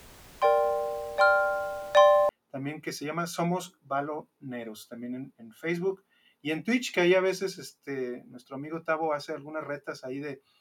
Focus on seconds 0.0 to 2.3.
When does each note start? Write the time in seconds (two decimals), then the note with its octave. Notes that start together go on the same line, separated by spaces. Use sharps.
0.42 A#4 D5 G5 C6
1.18 D5 G5 C6 F6
1.95 D5 G5 C6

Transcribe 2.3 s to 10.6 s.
también que se llama Somos Baloneros, también en, Facebook. Y en Twitch, que ahí a veces este, nuestro amigo Tavo hace algunas retas ahí de...